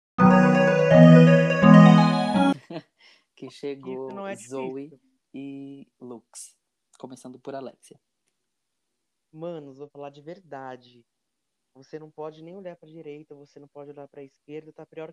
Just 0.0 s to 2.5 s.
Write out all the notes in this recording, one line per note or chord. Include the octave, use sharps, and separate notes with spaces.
D#3 F#3 B3 B4
C#5
B4
C#5
B4
C#5
E3 B3 D#5
D#5
B4
C#5
C#5
C#5
E3 G#3 B3 C#5
D#5
F#5
G#5
F#3 C#4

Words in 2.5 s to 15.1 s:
que chegou é Zoe difícil. E Lux. Começando por Alexia. Manos, vou falar de verdade. Você não pode nem olhar pra direita, você não pode olhar pra esquerda, tá pior